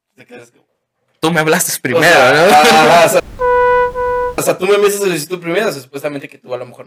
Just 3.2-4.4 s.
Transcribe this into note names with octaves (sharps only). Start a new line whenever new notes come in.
B4
B4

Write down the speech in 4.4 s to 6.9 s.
o, sea, tú me envías solicitud primero, o sea, supuestamente que tú a lo mejor